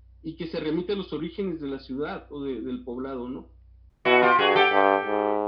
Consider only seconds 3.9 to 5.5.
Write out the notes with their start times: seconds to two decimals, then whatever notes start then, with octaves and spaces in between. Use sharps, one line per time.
4.05 B2 E4 F#4
4.22 F4 G4
4.39 G2 F#4 G#4
4.56 G4 A4
4.72 G2
5.06 G#2